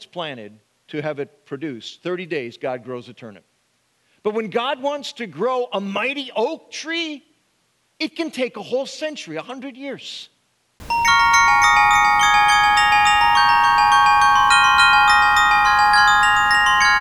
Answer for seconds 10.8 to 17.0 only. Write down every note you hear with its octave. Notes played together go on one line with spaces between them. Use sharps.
A#5
C#6 F6 A#6 C#7
A#5
C#6 F6 A#6 C#7
G#5
D#6 A#6 C#7
G#5
D#6 A#6 C#7
G#5
D#6 G#6 C#7 G7
G#5
D#6 G#6 C#7 G7
G#5
D#6 A#6 F7
G#5
D#6 A#6 F7
A#5
C#6 G6
A#5
C#6 G6
G#5
C#6 G6
G#5
C#6 G6
C6
F6 A#6 D#7 G7
C6
F6 A#6 D#7 G7
G#5
D#6 A#6
G#5
D#6 A#6
G#5
C6 F6 G#6
G#5
C6 F6 G#6
D#6
A#6 F7
D#6
A#6 F7
C6
F6 G#6 C#7